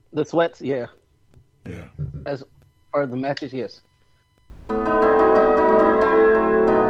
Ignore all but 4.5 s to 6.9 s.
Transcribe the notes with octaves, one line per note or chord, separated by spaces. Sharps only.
A2 B3
B3 D#4
G3 C4 E4
D#4 F#4
G3 B3 D#4
D#4 F#4
A2
C4 E4
A3 C4 E4
F#3
B2 B3 D#4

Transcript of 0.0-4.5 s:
the sweats? Yeah, Yeah. as or the matches? Yes.